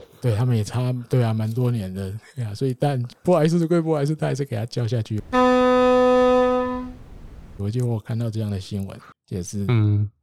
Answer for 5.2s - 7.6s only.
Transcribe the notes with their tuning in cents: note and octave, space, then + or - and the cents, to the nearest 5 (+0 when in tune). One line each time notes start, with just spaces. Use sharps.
B3 +30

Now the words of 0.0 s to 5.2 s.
对他们也差，对啊，蛮多年的，对啊，所以但不好意思是归不好意思，他还是给他教下去。